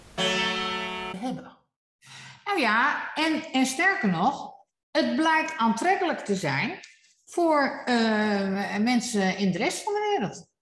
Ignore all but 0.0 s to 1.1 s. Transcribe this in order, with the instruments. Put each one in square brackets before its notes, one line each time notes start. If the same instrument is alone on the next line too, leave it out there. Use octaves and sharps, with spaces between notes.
[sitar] F#3 A3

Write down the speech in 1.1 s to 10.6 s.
hebben. Nou ja, en, en sterker nog, het blijkt aantrekkelijk te zijn voor uh, mensen in de rest van de wereld.